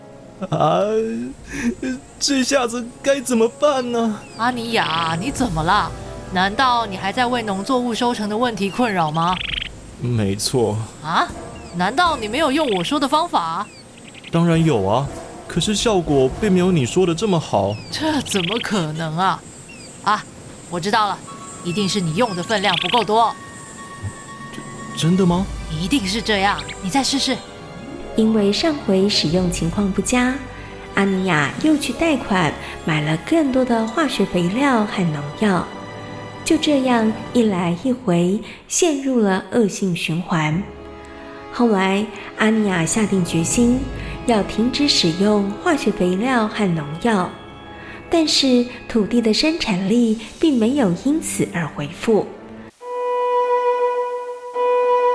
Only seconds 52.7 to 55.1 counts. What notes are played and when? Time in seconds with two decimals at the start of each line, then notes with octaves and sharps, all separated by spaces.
52.86 B4
54.55 B4